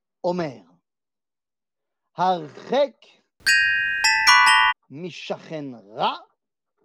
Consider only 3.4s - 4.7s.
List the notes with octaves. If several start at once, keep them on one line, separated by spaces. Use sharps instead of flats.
G6 G#6 A#6 D#7 F7
A5 A6 B6 E7
B5 C#6 D6 F#6 B6 D7
A5 A#6 F7 G7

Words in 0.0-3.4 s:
Omer. Harek